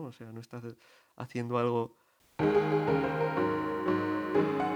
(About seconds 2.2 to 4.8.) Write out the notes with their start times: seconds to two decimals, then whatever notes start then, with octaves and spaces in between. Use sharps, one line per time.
2.39 D#2 D#3 G#3
2.55 G#4
2.72 G#4
2.87 D#2 C#3 G#3 A#4
3.04 C5
3.20 A#4
3.37 G#2 F#3
3.86 G#2 F#3
4.35 F#2 D#3 G#3 G#4
4.60 F#5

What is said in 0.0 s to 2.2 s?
O sea, no está haciendo algo,